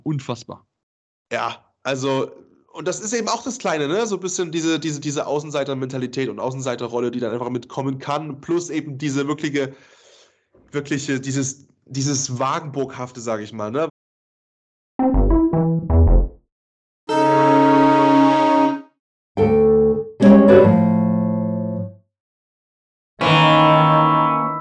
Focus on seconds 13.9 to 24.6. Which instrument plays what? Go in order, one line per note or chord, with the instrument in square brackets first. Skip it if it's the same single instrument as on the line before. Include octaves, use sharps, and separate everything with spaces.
[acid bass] C4
G1
E4
E3
E2
F1
[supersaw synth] C#3 C#4 [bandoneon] D#4 [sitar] A4
[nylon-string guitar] D2 A4 G5
G3 G#3 C#4 A#4 C#5 G5
D3 F#4 G4 B4 C#5 D5
A2 F3
[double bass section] D#3 [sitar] E3 [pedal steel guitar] A#3 C#4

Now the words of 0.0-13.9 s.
Unfassbar. Ja, also und das ist eben auch das Kleine, ne? So ein bisschen diese, diese, diese Außenseiter-Mentalität und Außenseiterrolle, die dann einfach mitkommen kann, plus eben diese wirkliche, wirkliche, dieses, dieses Wagenburghafte, sage ich mal, ne?